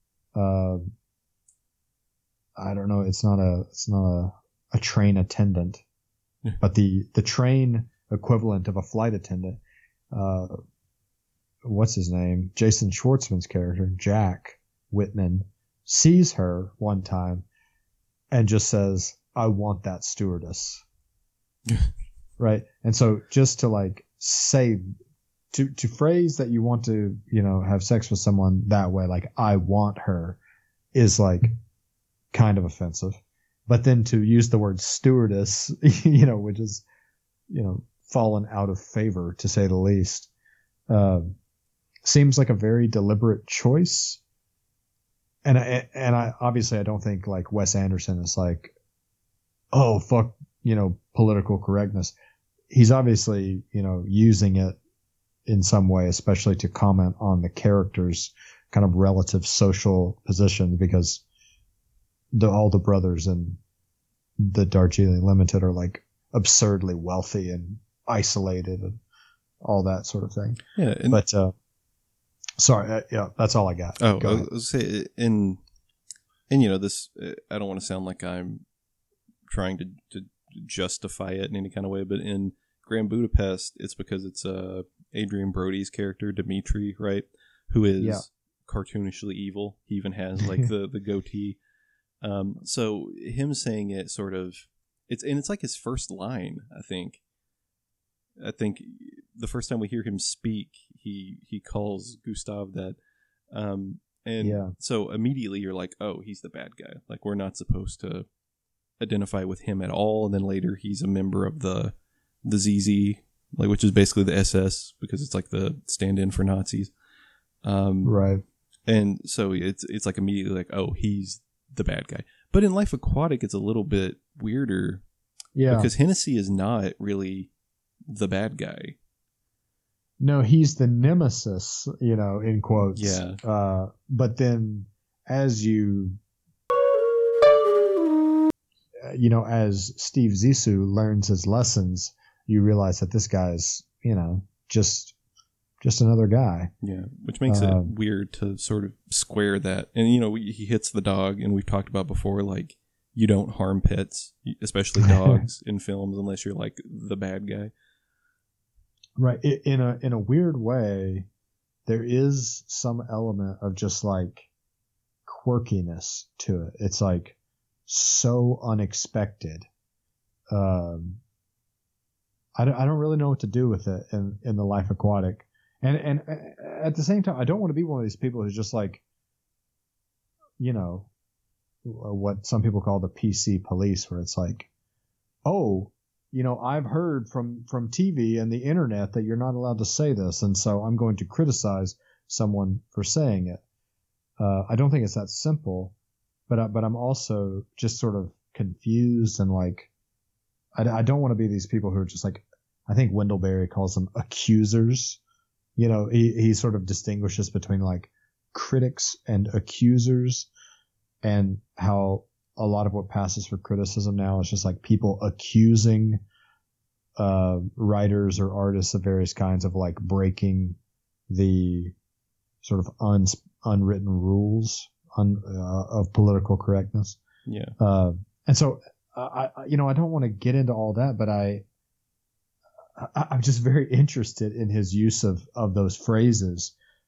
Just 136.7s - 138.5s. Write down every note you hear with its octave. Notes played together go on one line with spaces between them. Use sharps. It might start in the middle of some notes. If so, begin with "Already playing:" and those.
Already playing: B4 C#5
A4
A#4
A#4
A4 D5
G#4
G#4
G4
E4
D#4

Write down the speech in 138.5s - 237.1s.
uh, you know, as Steve Zissou learns his lessons, you realize that this guy's, you know, just, just another guy. Yeah, which makes it Um, weird to sort of square that. And you know, he hits the dog, and we've talked about before, like you don't harm pets, especially dogs, in films, unless you're like the bad guy. Right. In a, in a weird way, there is some element of just like quirkiness to it. It's like so unexpected. Um, I don't, I don't really know what to do with it in, in the life aquatic. And, and uh, at the same time, I don't want to be one of these people who's just like, you know, what some people call the PC police, where it's like, oh, you know, I've heard from, from TV and the internet that you're not allowed to say this. And so I'm going to criticize someone for saying it. Uh, I don't think it's that simple, but, I, but I'm also just sort of confused and like, I, I don't want to be these people who are just like, I think Wendell Berry calls them accusers. You know, he, he sort of distinguishes between like critics and accusers and how a lot of what passes for criticism now is just like people accusing uh, writers or artists of various kinds of like breaking the sort of un- unwritten rules un- uh, of political correctness. Yeah, Uh, and so, uh, I, you know, I don't want to get into all that, but I, I, I'm just very interested in his use of, of those phrases,